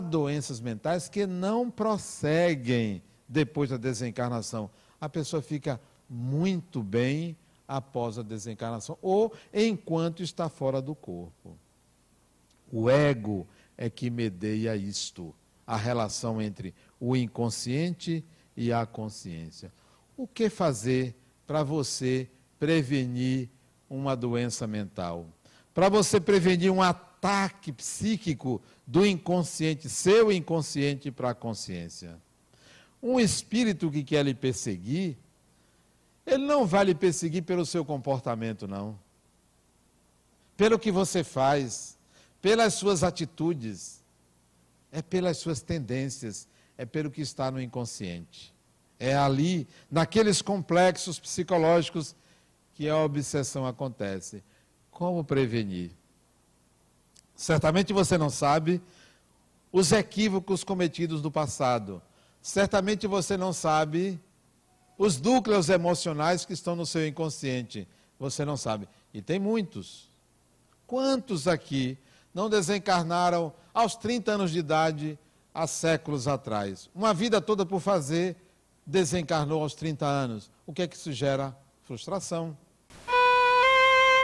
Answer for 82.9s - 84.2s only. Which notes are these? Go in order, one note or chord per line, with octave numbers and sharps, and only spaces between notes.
B4
C5